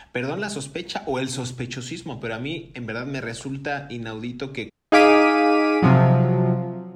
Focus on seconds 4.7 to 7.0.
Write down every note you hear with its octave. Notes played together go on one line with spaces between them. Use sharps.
D#4 G#4 F5 D6 B6 D#7
C3 F3 F#3